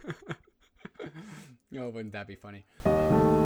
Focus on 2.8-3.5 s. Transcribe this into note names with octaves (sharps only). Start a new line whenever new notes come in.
D#2 D#5
D#3 A3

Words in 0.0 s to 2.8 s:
oh, wouldn't that be funny?